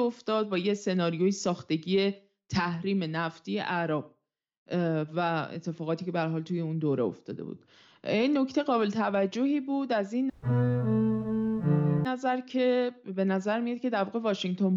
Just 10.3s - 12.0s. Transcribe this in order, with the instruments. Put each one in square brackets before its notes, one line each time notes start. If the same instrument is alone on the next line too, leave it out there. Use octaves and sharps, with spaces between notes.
[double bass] B2 B3
A3
A3
D3 F3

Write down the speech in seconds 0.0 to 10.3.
افتاد با یه سناریوی ساختگی تحریم نفتی عرب و اتفاقاتی که به حال توی اون دوره افتاده بود. این نکته قابل توجهی بود از این